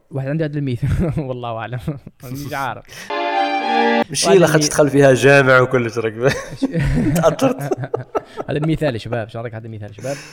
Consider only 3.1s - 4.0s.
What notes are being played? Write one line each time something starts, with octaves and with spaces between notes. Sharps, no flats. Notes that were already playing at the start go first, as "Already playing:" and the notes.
Already playing: D4 F4 G#4
G5
A#3 D4 G4 G#5